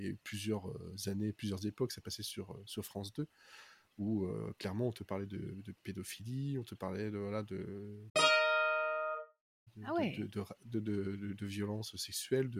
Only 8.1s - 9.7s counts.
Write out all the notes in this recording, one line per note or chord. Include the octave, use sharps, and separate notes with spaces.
A#4 D#5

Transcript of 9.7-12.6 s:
de, ah de, de, de, violence sexuelle de